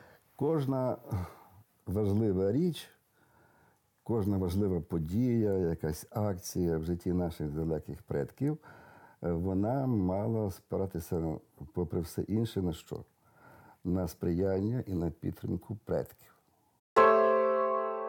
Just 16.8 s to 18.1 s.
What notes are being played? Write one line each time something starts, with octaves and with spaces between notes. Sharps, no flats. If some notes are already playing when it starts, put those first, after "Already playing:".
A3 G4 C5 C#5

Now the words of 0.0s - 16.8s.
кожна важлива річ, кожна важлива подія, якась акція в житті наших далеких предків, е, вона мала спиратися, попри все інше, на що? На сприяння і на підтримку предків.